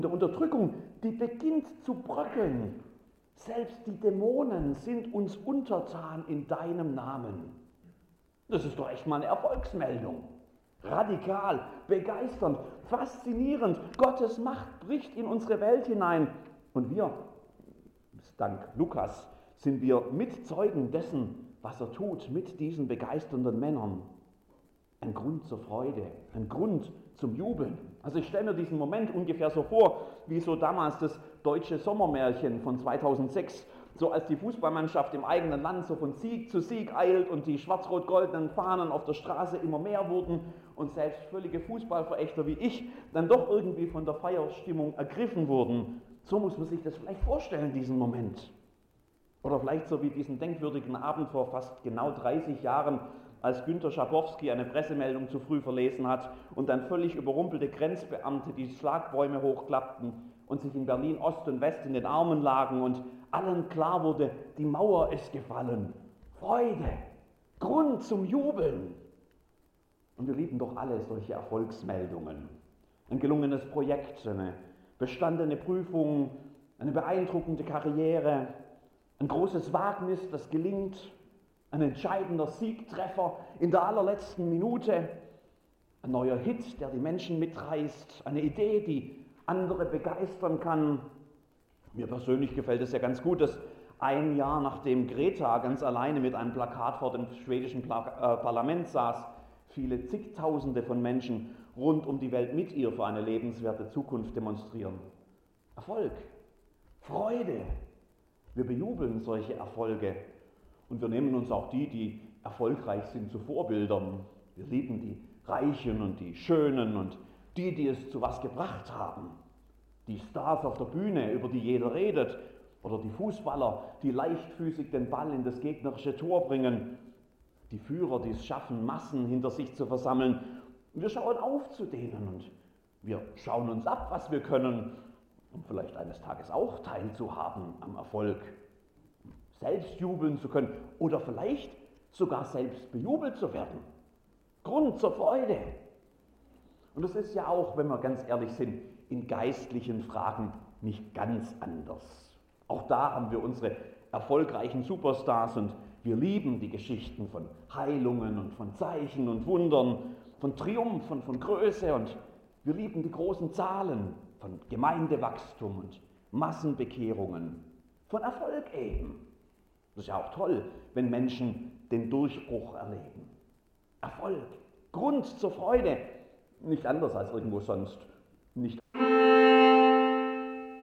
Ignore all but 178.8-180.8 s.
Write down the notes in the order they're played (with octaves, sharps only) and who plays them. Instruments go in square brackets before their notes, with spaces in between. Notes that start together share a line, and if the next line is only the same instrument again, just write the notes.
[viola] C4 A4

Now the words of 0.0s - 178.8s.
der Unterdrückung, die beginnt zu bröckeln. Selbst die Dämonen sind uns untertan in deinem Namen. Das ist doch echt mal eine Erfolgsmeldung. Radikal, begeisternd, faszinierend. Gottes Macht bricht in unsere Welt hinein. Und wir, dank Lukas, sind wir Mitzeugen dessen, was er tut mit diesen begeisternden Männern ein Grund zur Freude, ein Grund zum Jubeln. Also ich stelle mir diesen Moment ungefähr so vor, wie so damals das deutsche Sommermärchen von 2006, so als die Fußballmannschaft im eigenen Land so von Sieg zu Sieg eilt und die schwarz-rot-goldenen Fahnen auf der Straße immer mehr wurden und selbst völlige Fußballverächter wie ich dann doch irgendwie von der Feierstimmung ergriffen wurden. So muss man sich das vielleicht vorstellen, diesen Moment. Oder vielleicht so wie diesen denkwürdigen Abend vor fast genau 30 Jahren, als Günter Schabowski eine Pressemeldung zu früh verlesen hat und dann völlig überrumpelte Grenzbeamte die Schlagbäume hochklappten und sich in Berlin Ost und West in den Armen lagen und allen klar wurde, die Mauer ist gefallen. Freude, Grund zum Jubeln. Und wir lieben doch alle solche Erfolgsmeldungen. Ein gelungenes Projekt, eine bestandene Prüfung, eine beeindruckende Karriere, ein großes Wagnis, das gelingt, ein entscheidender Siegtreffer in der allerletzten Minute, ein neuer Hit, der die Menschen mitreißt, eine Idee, die andere begeistern kann. Mir persönlich gefällt es ja ganz gut, dass ein Jahr nachdem Greta ganz alleine mit einem Plakat vor dem schwedischen äh, Parlament saß, viele zigtausende von Menschen rund um die Welt mit ihr für eine lebenswerte Zukunft demonstrieren. Erfolg, Freude. Wir bejubeln solche Erfolge und wir nehmen uns auch die, die erfolgreich sind, zu Vorbildern. Wir lieben die Reichen und die Schönen und die, die es zu was gebracht haben. Die Stars auf der Bühne, über die jeder redet. Oder die Fußballer, die leichtfüßig den Ball in das gegnerische Tor bringen. Die Führer, die es schaffen, Massen hinter sich zu versammeln. Wir schauen auf zu denen und wir schauen uns ab, was wir können, um vielleicht eines Tages auch teilzuhaben am Erfolg selbst jubeln zu können oder vielleicht sogar selbst bejubelt zu werden. Grund zur Freude. Und das ist ja auch, wenn wir ganz ehrlich sind, in geistlichen Fragen nicht ganz anders. Auch da haben wir unsere erfolgreichen Superstars und wir lieben die Geschichten von Heilungen und von Zeichen und Wundern, von Triumph und von Größe und wir lieben die großen Zahlen von Gemeindewachstum und Massenbekehrungen, von Erfolg eben. Das ist ja auch toll, wenn Menschen den Durchbruch erleben. Erfolg, Grund zur Freude. Nicht anders als irgendwo sonst. Nicht